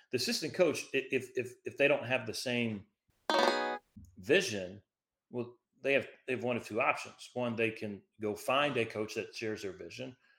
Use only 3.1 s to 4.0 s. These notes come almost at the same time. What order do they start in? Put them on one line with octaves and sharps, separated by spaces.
D#4 F#3 B3 D4 G#4